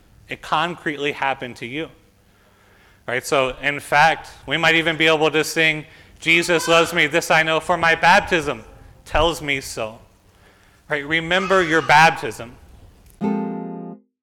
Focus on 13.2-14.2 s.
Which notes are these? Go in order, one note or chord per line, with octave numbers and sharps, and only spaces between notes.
F3 G#3 A#3 C4 G4 A4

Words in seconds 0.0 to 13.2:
It concretely happened to you. Right? So, in fact, we might even be able to sing, Jesus loves me, this I know, for my baptism tells me so. Right? Remember your baptism.